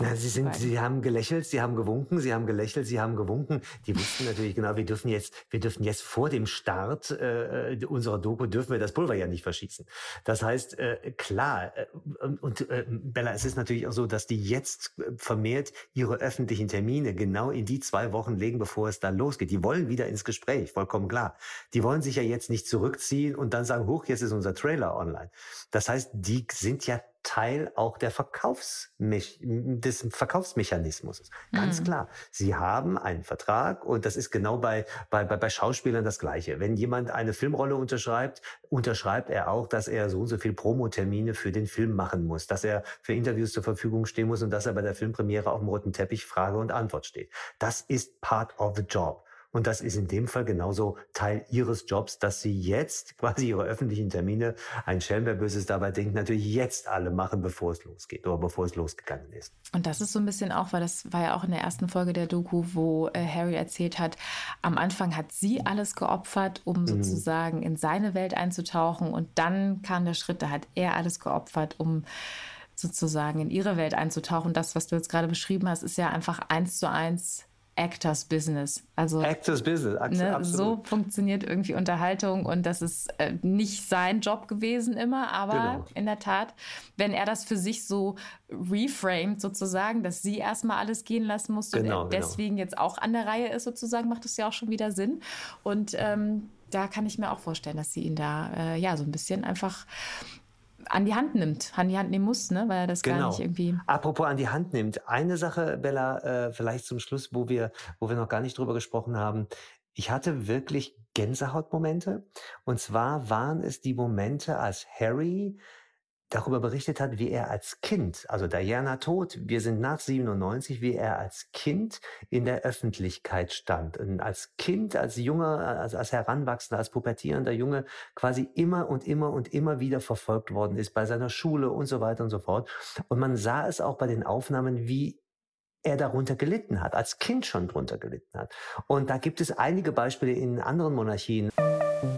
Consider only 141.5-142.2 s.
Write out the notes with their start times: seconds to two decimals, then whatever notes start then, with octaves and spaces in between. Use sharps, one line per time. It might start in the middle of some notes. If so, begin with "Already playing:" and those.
141.58 D#3 D5
141.81 D5
142.03 C3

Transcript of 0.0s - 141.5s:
Ja, sie sind, sie haben gelächelt, sie haben gewunken, sie haben gelächelt, sie haben gewunken. Die wussten natürlich genau, wir dürfen jetzt, wir dürfen jetzt vor dem Start äh, unserer Doku dürfen wir das Pulver ja nicht verschießen. Das heißt, äh, klar, äh, und äh, Bella, es ist natürlich auch so, dass die jetzt vermehrt ihre öffentlichen Termine genau in die zwei Wochen legen, bevor es dann losgeht. Die wollen wieder ins Gespräch, vollkommen klar. Die wollen sich ja jetzt nicht zurückziehen und dann sagen, hoch, jetzt ist unser Trailer online. Das heißt, heißt, die sind ja Teil auch der Verkaufsmech des Verkaufsmechanismus. Ganz mhm. klar. Sie haben einen Vertrag und das ist genau bei, bei, bei, bei Schauspielern das Gleiche. Wenn jemand eine Filmrolle unterschreibt, unterschreibt er auch, dass er so und so viel Promotermine für den Film machen muss, dass er für Interviews zur Verfügung stehen muss und dass er bei der Filmpremiere auf dem roten Teppich Frage und Antwort steht. Das ist part of the job. Und das ist in dem Fall genauso Teil ihres Jobs, dass sie jetzt quasi ihre öffentlichen Termine, ein Schelm, wer Böses dabei denkt, natürlich jetzt alle machen, bevor es losgeht oder bevor es losgegangen ist. Und das ist so ein bisschen auch, weil das war ja auch in der ersten Folge der Doku, wo äh, Harry erzählt hat, am Anfang hat sie alles geopfert, um mhm. sozusagen in seine Welt einzutauchen. Und dann kam der Schritt, da hat er alles geopfert, um sozusagen in ihre Welt einzutauchen. Das, was du jetzt gerade beschrieben hast, ist ja einfach eins zu eins Actors Business. Also Actors Business, ne, so funktioniert irgendwie Unterhaltung und das ist äh, nicht sein Job gewesen immer, aber genau. in der Tat, wenn er das für sich so reframed sozusagen, dass sie erstmal alles gehen lassen musste genau, und er genau. deswegen jetzt auch an der Reihe ist sozusagen, macht das ja auch schon wieder Sinn. Und ähm, da kann ich mir auch vorstellen, dass sie ihn da äh, ja so ein bisschen einfach an die Hand nimmt, an die Hand nehmen muss, ne? weil er das genau. gar nicht irgendwie. Apropos an die Hand nimmt, eine Sache, Bella, äh, vielleicht zum Schluss, wo wir, wo wir noch gar nicht drüber gesprochen haben. Ich hatte wirklich Gänsehautmomente. Und zwar waren es die Momente, als Harry darüber berichtet hat, wie er als Kind, also Diana tot, wir sind nach 97, wie er als Kind in der Öffentlichkeit stand. Und als Kind, als junger, als, als heranwachsender, als pubertierender Junge quasi immer und immer und immer wieder verfolgt worden ist bei seiner Schule und so weiter und so fort. Und man sah es auch bei den Aufnahmen, wie er darunter gelitten hat, als Kind schon darunter gelitten hat. Und da gibt es einige Beispiele in anderen Monarchien.